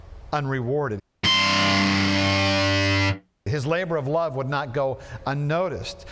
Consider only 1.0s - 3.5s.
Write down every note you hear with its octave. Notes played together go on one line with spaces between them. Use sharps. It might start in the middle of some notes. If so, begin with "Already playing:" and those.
G2 C6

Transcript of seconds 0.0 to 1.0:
unrewarded.